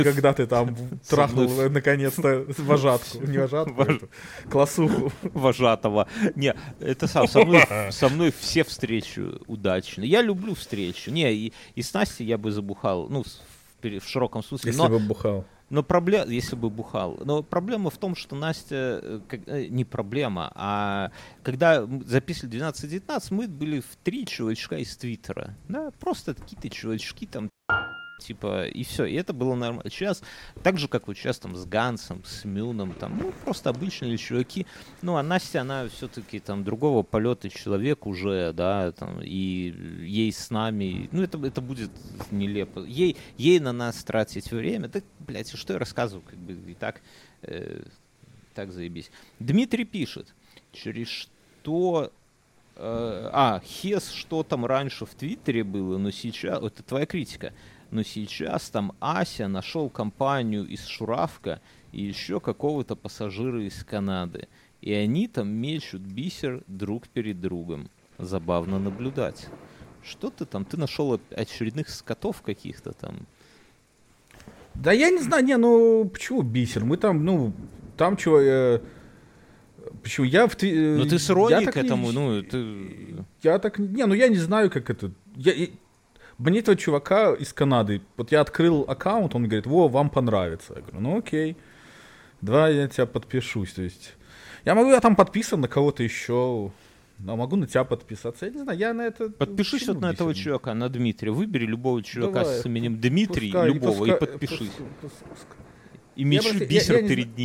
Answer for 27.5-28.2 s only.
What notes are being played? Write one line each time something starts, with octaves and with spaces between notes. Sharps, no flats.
F6